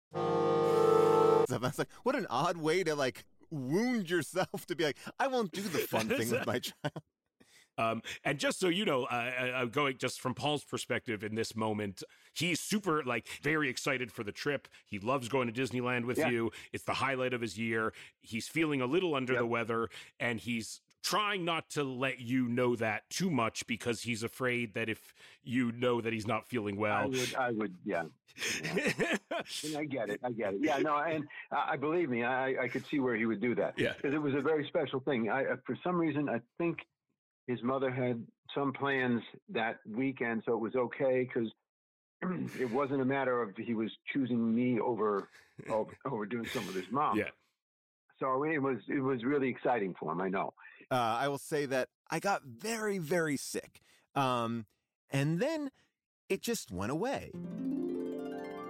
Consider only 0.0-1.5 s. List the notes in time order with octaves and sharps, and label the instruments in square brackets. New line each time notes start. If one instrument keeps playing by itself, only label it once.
[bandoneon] G#2 D#3 F3
[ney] A4